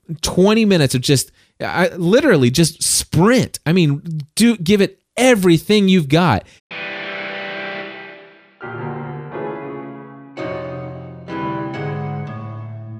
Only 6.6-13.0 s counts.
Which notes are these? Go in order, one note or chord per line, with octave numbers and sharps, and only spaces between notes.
E3 G3
D#2 A#2 G4 F6
D2 B2 A#3
E3 A3 C#4 F4 G#4 B4
C#3
F2 C3 D#4 F#4 C#5 F#5
D2 C3 E3 G3
G#2 D3 G#3 F#5
A2